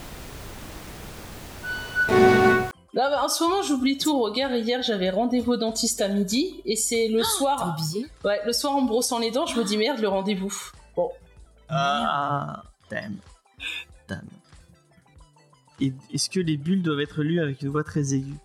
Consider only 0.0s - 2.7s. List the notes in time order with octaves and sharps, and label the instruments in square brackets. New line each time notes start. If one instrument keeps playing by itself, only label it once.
[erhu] F#6
[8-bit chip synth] G2 B2 A3 [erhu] F#4